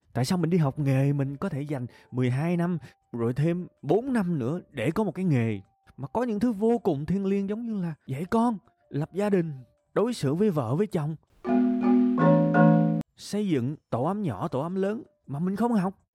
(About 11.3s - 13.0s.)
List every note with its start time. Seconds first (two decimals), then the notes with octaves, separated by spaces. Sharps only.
11.45 G#3 B3 F#4
11.81 G#3 B3 F#4
12.18 E3 A3 D4 G#4 C#5
12.54 E3 A3 D4 G#4 C#5